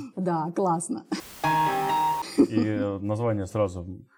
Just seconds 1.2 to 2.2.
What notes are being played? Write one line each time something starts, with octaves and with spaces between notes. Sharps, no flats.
D#3 G#5
G3 C4
D#3 A#5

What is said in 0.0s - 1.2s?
да. Да, классно.